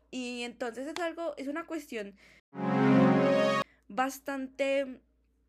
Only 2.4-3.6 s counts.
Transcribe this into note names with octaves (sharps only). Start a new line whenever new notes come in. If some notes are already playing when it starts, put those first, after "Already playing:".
C#3 F#3 G#3 C4
C#5 D#5